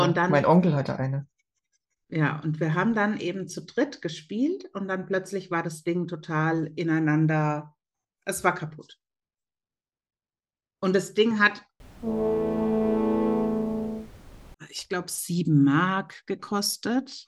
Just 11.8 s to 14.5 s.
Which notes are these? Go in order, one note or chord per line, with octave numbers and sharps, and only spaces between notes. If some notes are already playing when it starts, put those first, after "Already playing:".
E2 A3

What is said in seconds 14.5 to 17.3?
ich glaube, sieben Mark gekostet.